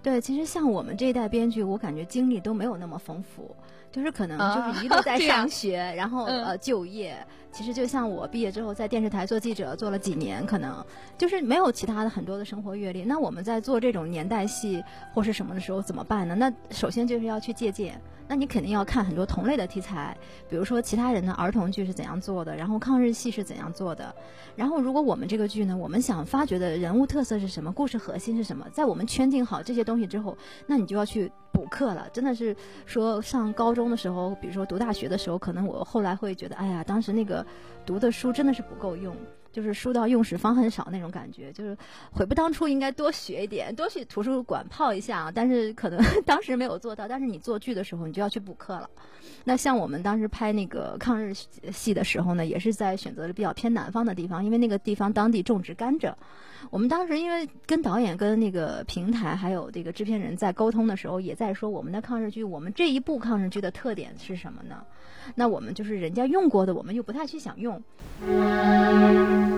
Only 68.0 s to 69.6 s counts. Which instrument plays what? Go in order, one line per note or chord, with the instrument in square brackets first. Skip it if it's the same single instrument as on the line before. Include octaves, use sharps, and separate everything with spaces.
[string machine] G#3 F#4 G#4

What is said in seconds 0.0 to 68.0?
对，其实像我们这一代编剧，我感觉经历都没有那么丰富，就是可能就是一路在 上学，然后呃就业。其实就像我毕业之后在电视台做记者做了几年，可能就是没有其他的很多的生活阅历。那我们在做这种年代戏或是什么的时候怎么办呢？那首先就是要去借鉴。那你肯定要看很多同类的题材，比如说其他人的儿童剧是怎样做的，然后抗日戏是怎样做的，然后如果我们这个剧呢，我们想发掘的人物特色是什么，故事核心是什么，在我们圈定好这些东西之后，那你就要去补课了。真的是说上高中的时候，比如说读大学的时候，可能我后来会觉得，哎呀，当时那个读的书真的是不够用。就是书到用时方恨少那种感觉，就是悔不当初，应该多学一点，多去图书馆泡一下啊。但是可能 当时没有做到，但是你做剧的时候，你就要去补课了。那像我们当时拍那个抗日戏的时候呢，也是在选择了比较偏南方的地方，因为那个地方当地种植甘蔗。我们当时因为跟导演、跟那个平台还有这个制片人在沟通的时候，也在说我们的抗日剧，我们这一部抗日剧的特点是什么呢？那我们就是人家用过的，我们又不太去想用，